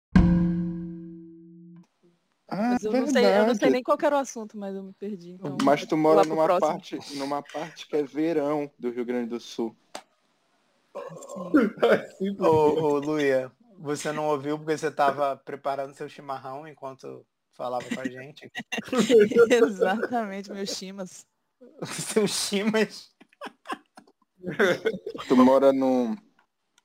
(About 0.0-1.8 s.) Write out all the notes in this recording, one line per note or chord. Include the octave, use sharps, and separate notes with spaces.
F3 E4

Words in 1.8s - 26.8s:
Ah, eu não, sei, eu não sei nem qual era o assunto, mas eu me perdi. Então, Mas tu mora numa próximo. parte, numa parte que é verão do Rio Grande do Sul. Assim, Ô, ô Luia, você não ouviu porque você tava preparando seu chimarrão enquanto falava com a gente? Exatamente, meus chimas. Seus chimas. Tu mora num,